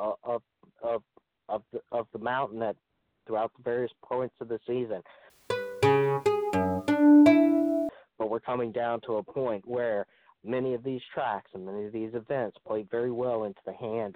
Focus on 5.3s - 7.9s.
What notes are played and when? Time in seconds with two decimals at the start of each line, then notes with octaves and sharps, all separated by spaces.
5.50 B4
5.83 C#3
6.26 G#4
6.53 F#2
6.88 D4
7.26 E4